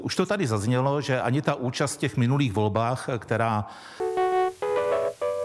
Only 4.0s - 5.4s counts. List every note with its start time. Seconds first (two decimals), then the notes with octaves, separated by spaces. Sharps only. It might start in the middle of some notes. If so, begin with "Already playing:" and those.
Already playing: F#4 A4
4.17 F#4
4.32 F#4
4.62 G#4 B4
4.76 B4 D5
4.91 C#5 E5
5.22 B4 D5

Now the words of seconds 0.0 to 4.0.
Už to tady zaznělo, že ani ta účast v těch minulých volbách, eh, která